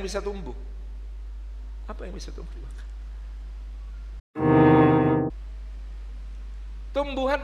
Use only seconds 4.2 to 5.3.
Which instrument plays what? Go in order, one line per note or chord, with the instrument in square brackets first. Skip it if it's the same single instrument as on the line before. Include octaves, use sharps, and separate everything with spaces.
[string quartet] E2 C3 D#3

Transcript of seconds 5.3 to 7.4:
Tumbuhan